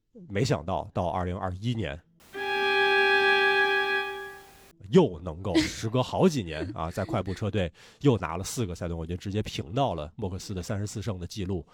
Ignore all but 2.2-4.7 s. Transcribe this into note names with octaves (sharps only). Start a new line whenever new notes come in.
G4 G#5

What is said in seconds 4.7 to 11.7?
又能够时隔好几年啊，在快步车队又拿了四个赛段冠军，直接平到了莫克斯的三十四胜的记录。